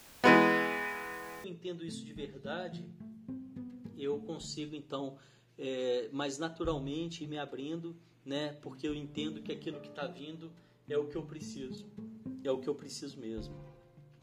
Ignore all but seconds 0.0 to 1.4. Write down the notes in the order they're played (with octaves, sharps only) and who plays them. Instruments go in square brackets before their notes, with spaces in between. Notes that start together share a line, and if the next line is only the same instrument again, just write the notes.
[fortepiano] E3 G#3 B3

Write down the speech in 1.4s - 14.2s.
entendo isso de verdade, eu consigo então é, mais naturalmente me abrindo, né? Porque eu entendo que aquilo que está vindo é o que eu preciso, é o que eu preciso mesmo.